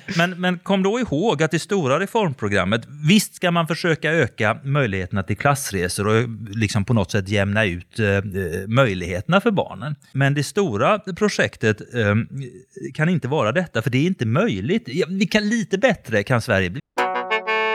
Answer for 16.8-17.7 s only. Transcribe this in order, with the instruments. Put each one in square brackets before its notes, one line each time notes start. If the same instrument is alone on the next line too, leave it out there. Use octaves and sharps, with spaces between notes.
[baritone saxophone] B2 [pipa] F#3
[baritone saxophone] B2
A3
A3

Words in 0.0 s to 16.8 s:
Men, men kom då ihåg att det stora reformprogrammet, visst ska man försöka öka möjligheterna till klassresor och liksom på något sätt jämna ut eh, möjligheterna för barnen. Men det stora projektet eh, kan inte vara detta, för det är inte möjligt. Vi kan lite bättre kan Sverige bli.